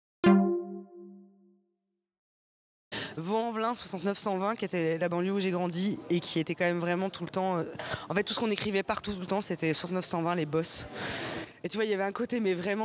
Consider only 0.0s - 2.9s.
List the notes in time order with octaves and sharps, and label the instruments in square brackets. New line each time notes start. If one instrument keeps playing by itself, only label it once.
[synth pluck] G3 F4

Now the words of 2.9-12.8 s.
Vaux-en-Velin 69 120, qui était la banlieue où j'ai grandi et qui était quand même vraiment tout le temps. euh, En fait, tout ce qu'on écrivait partout tout le temps, c'était 69 120, les boss. Et tu vois, il y avait un côté, mais vraiment,